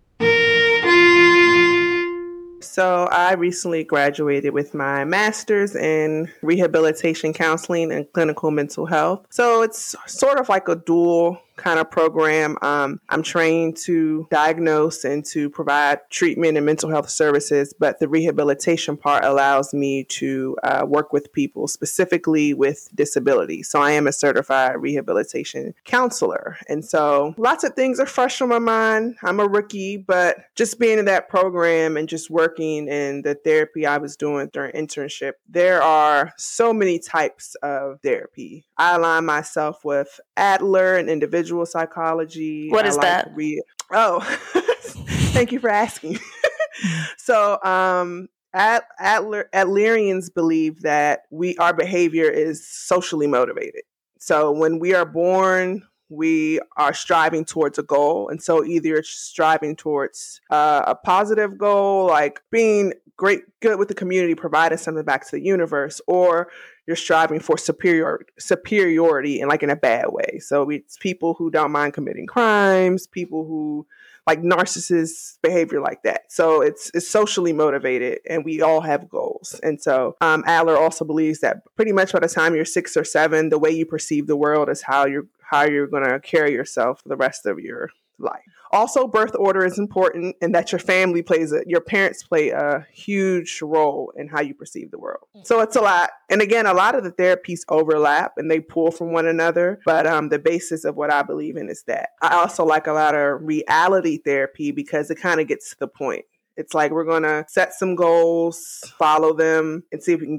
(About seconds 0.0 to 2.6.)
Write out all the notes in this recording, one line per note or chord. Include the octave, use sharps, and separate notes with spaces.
A#4
F4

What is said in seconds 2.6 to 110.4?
So I recently graduated with my master's in rehabilitation counseling and clinical mental health. So it's sort of like a dual kind of program. Um, I'm trained to diagnose and to provide treatment and mental health services, but the rehabilitation part allows me to uh, work with people specifically with disabilities. So I am a certified rehabilitation counselor. And so lots of things are fresh on my mind. I'm a rookie, but just being in that program and just working in the therapy I was doing during internship, there are so many types of therapy. I align myself with Adler and individual individual psychology. What is like that? Read, oh, thank you for asking. so, um, Ad, Adler, Adlerians believe that we our behavior is socially motivated. So when we are born, we are striving towards a goal, and so either striving towards uh, a positive goal, like being great, good with the community, providing something back to the universe, or you're striving for superior superiority and like in a bad way. So it's people who don't mind committing crimes, people who like narcissist behavior like that. So it's it's socially motivated, and we all have goals. And so um, Adler also believes that pretty much by the time you're six or seven, the way you perceive the world is how you're how you're going to carry yourself for the rest of your life. Also, birth order is important, and that your family plays a, your parents play a huge role in how you perceive the world. So it's a lot. And again, a lot of the therapies overlap and they pull from one another. But um, the basis of what I believe in is that I also like a lot of reality therapy because it kind of gets to the point. It's like we're going to set some goals, follow them, and see if we can